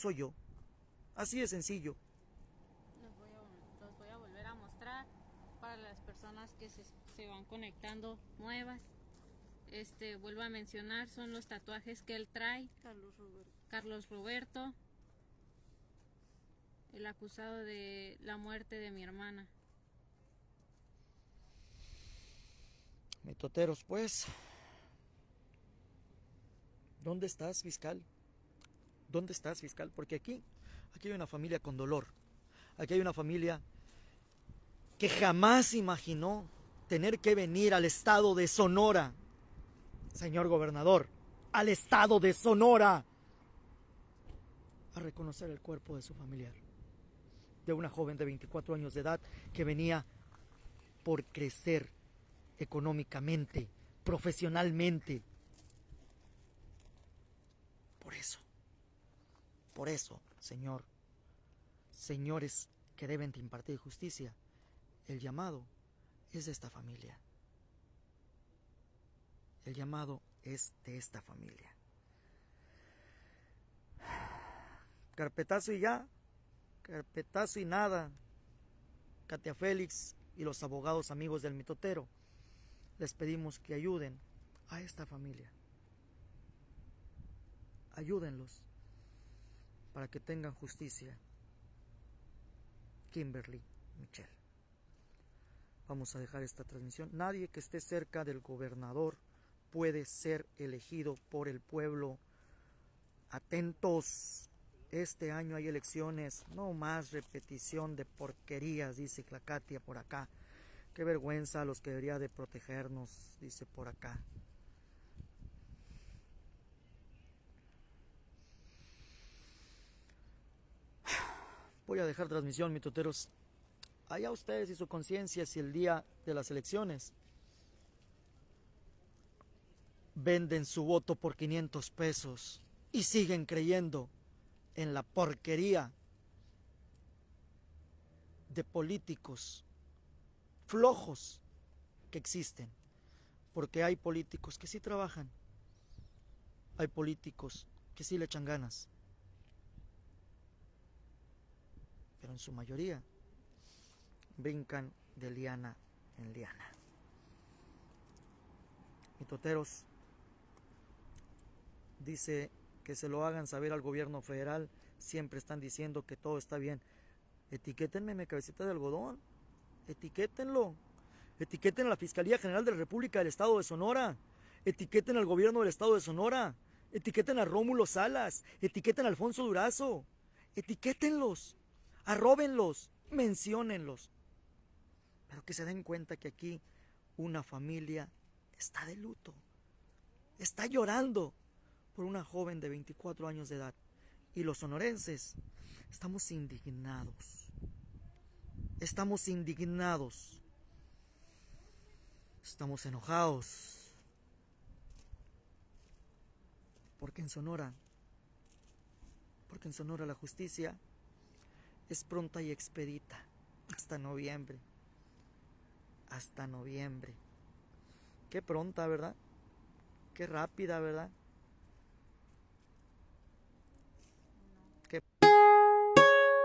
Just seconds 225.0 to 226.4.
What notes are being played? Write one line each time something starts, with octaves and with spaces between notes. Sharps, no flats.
G#4
C#5